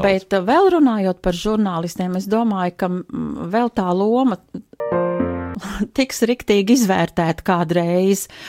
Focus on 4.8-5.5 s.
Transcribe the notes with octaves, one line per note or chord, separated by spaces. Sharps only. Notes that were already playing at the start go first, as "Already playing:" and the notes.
Already playing: A#4 D5
F3 C5
F2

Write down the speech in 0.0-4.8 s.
Bet vēl runājot par žurnālistiem, es domāju, ka vēl tā loma